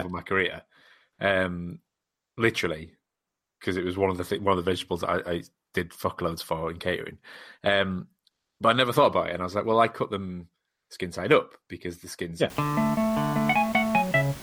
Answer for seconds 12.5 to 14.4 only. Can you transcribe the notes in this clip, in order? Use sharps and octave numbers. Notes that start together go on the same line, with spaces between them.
D3
A3
A3
D3
A3
F#5
A3 G#5
A3 F#5
F#3 G#5
C#3 E5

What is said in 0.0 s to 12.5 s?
over my career, um, literally, because it was one of the th- one of the vegetables I, I did fuckloads for in catering. Um, but I never thought about it, and I was like, well, I cut them skin side up because the skin's Yeah.